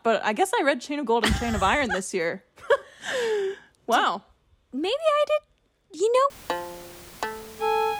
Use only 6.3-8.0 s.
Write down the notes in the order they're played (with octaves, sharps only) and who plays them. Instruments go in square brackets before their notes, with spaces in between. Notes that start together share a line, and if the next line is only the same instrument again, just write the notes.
[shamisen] F3
A3
[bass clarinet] A4 [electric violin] G#5